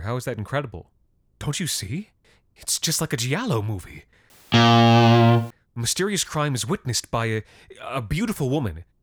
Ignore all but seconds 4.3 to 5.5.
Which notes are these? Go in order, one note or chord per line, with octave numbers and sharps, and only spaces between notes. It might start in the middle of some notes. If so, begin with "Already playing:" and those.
A#2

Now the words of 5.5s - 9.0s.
A mysterious crime is witnessed by a, a beautiful woman,